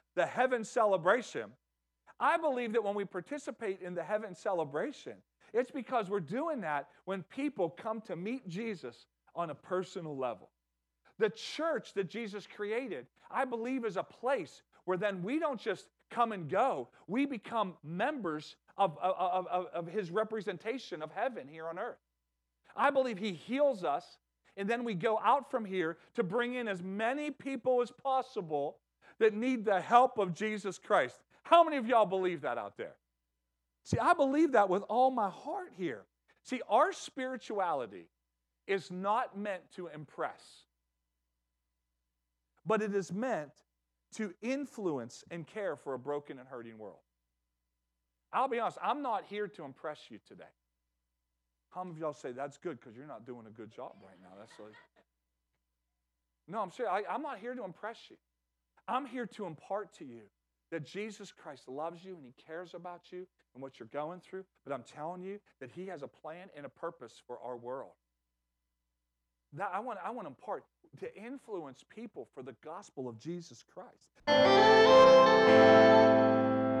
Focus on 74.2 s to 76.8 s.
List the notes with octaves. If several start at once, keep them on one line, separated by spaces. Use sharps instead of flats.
A2 E3 C4 D4
G4
A4
C3 E3 G3 C4 E4 C5
C5
A4
A2 G3 C4 E4